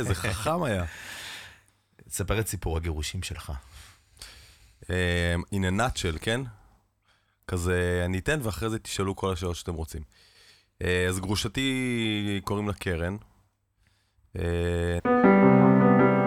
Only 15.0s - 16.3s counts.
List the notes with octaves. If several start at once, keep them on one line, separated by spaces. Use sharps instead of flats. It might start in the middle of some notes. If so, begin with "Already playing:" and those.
B3
G3
C3
C3
B3
G3